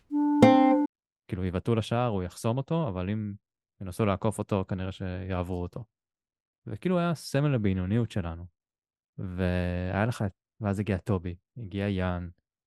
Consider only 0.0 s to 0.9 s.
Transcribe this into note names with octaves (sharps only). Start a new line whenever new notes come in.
D4
C4